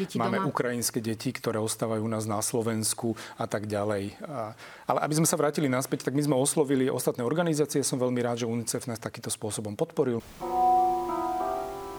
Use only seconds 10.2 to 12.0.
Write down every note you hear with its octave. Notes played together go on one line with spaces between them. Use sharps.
F3 F#3 B3 A#5
D6
D#4 E4 F5 F#5
C#4 G4 E5
A#5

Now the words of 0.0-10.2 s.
máme doma. ukrajinské deti, ktoré ostávajú u nás na Slovensku a tak ďalej. Ale aby sme sa vrátili naspäť, tak my sme oslovili ostatné organizácie. Som veľmi rád, že UNICEF nás takýmto spôsobom podporil.